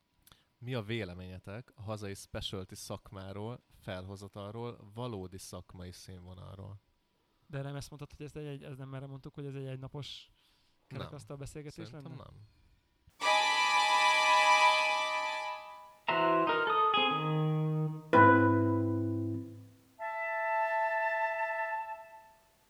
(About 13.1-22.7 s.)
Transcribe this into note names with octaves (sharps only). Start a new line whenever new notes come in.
D#5 G#5 A5 B5 D6
E3 F#4 C5 E5 A#5
D#4 A#4
A4 D#6
C4 G#4
D#3
G#2 C4 E4 B4
E5 A5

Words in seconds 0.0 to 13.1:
Mi a véleményetek a hazai specialty szakmáról, felhozatalról, valódi szakmai színvonalról? De nem ezt mondtad, hogy ez, egy, ez nem erre mondtuk, hogy ez egy egynapos kerekasztal beszélgetés Szerintem lenne? nem.